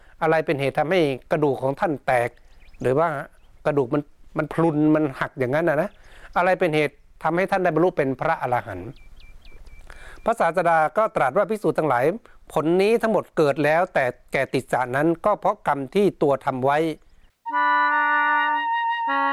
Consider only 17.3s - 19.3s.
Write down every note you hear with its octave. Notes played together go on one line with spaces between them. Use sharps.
A#5
D4 B5
A#5
C#4